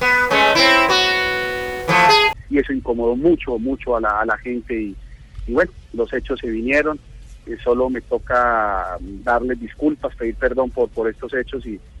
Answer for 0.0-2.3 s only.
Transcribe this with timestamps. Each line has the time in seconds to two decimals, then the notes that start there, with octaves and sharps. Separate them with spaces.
0.01 B3
0.30 G#3 A3 C#4
0.55 C4 E4
0.88 B3 F#4
1.88 E3 F3 A3
2.09 G#4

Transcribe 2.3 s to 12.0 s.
y eso incomodó mucho, mucho a la, a la gente y, y bueno, los hechos se vinieron, solo me toca darles disculpas, pedir perdón por, por estos hechos y,